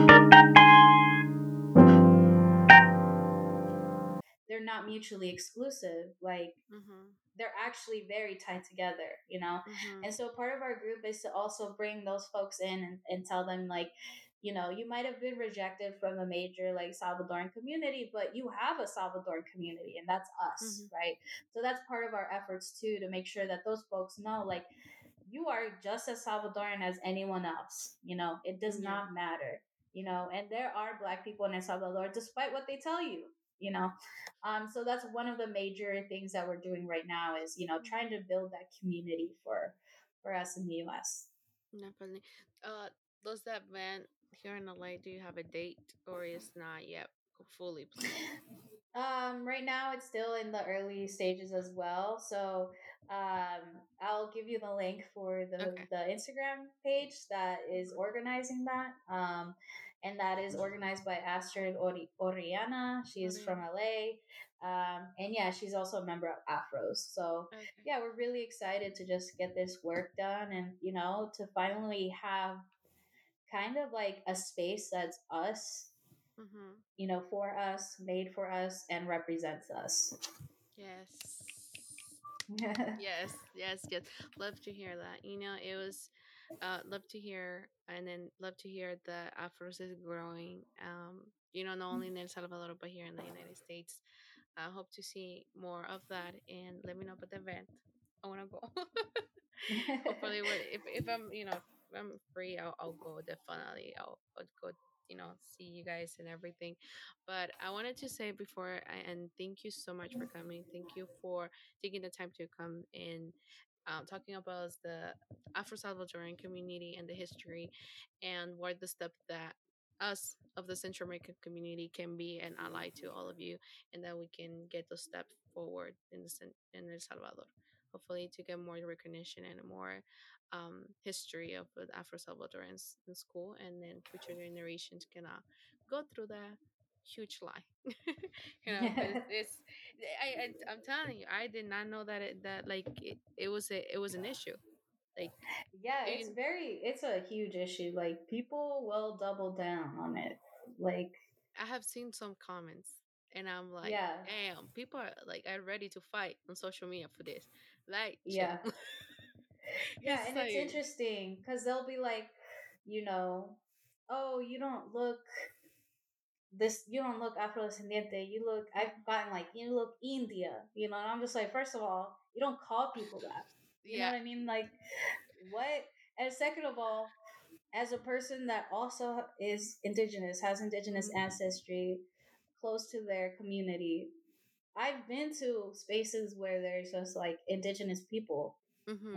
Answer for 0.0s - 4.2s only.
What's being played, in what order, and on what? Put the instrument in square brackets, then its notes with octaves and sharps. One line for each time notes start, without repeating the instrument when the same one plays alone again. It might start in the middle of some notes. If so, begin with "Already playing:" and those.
Already playing: [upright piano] D3 G#3 D#4
[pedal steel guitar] A#4 D5
G5 A#5
G#5 C6
[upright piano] G2 F3 C4
[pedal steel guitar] G5 A#5